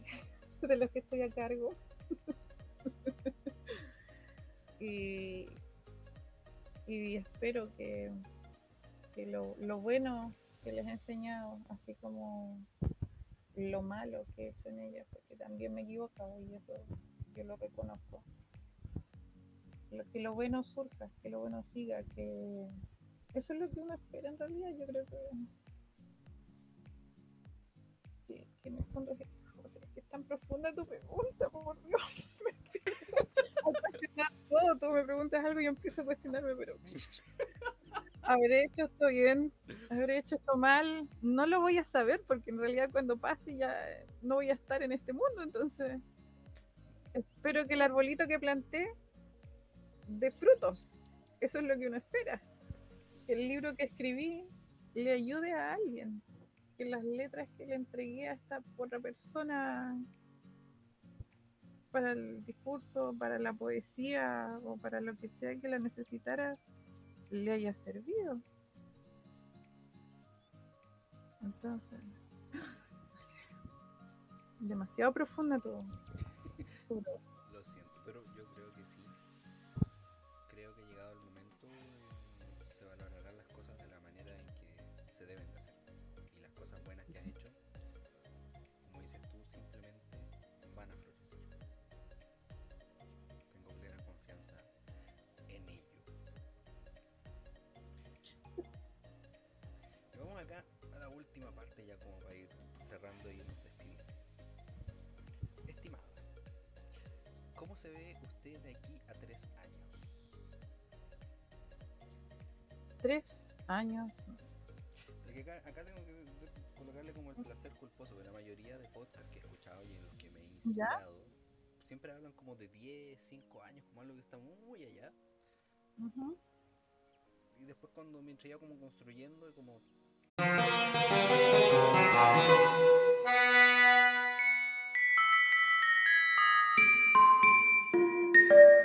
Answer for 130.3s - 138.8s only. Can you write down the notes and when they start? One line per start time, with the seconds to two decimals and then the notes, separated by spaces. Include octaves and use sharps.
130.38 F3
130.58 A#3
130.94 A#3
131.11 G3
131.30 B3
131.53 G#3
131.70 C3
131.94 F#3
132.13 A#2
132.34 E3
132.48 B4
133.25 B3 B4 F#5
134.39 C#7
134.95 B6
135.18 E6
135.33 B6
135.52 B6
135.82 A#6
136.06 G#6
136.38 D#6
136.78 D7
137.15 C6
137.43 D7
137.94 F4
138.34 A#6
138.50 D5